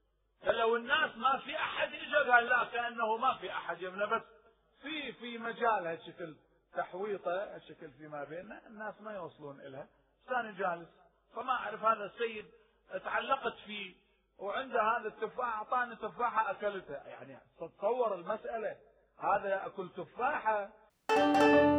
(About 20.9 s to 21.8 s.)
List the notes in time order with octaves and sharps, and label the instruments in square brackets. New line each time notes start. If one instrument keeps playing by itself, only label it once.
[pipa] A4
[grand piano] D4 [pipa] G4
[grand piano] D4 [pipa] G4
[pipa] A4
[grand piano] D4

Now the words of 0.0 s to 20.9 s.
قال لو الناس ما في أحد إجا؟ قال لا كأنه ما في أحد يمنى بس في في مجال هالشكل. تحويطه هالشكل فيما بيننا الناس ما يوصلون إلها. ثاني جالس فما أعرف هذا السيد تعلقت فيه وعنده هذا التفاح أعطاني تفاحة أكلتها يعني تتصور المسألة. هذا يأكل تفاحة